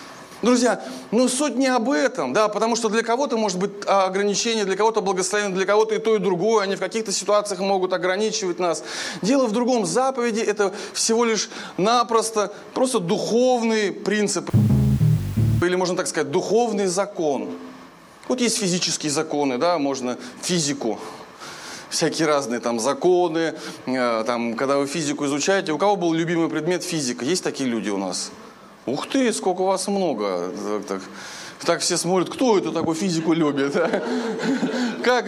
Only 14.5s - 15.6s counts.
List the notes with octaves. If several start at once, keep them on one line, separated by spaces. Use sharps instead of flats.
A2 C#3 G3 G#3
D2 C3 G#3
A#2 D#3
G1
A1 D2 A2